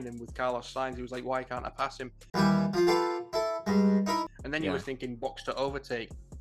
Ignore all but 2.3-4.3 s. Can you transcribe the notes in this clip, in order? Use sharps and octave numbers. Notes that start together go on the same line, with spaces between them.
D#2 E3 G3 G4 G#5
F3 F4
F4 G4 A4 B4 F5
E4 A4
G2 G#3
D#4 E4 A#4 B5